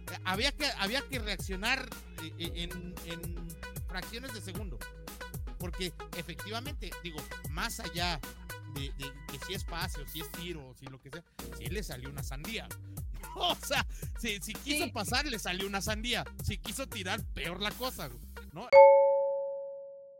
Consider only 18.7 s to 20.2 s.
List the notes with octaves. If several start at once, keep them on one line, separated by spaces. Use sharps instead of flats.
C#5 A5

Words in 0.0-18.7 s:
había que, había que reaccionar eh, eh, en, en fracciones de segundo. Porque efectivamente, digo, más allá de, de que si es pase o si es tiro o si lo que sea, si le salió una sandía. O sea, si, si quiso Sí. pasar, le salió una sandía. Si quiso tirar, peor la cosa, ¿no?